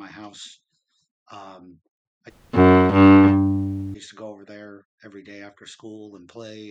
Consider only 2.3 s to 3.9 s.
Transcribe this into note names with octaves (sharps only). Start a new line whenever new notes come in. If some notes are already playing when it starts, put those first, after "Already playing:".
F#2
G2